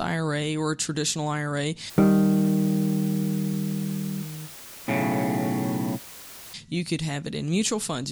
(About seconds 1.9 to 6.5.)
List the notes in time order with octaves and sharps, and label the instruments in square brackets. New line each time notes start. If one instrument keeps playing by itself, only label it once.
[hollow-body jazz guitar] D#3 [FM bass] G3
[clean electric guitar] B1 A2 C#3